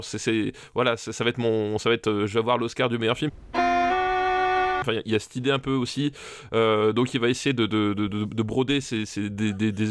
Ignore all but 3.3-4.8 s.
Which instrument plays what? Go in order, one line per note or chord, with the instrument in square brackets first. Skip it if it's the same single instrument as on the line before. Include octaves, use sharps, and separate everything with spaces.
[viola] C4 [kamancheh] F4
[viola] D4 [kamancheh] F#4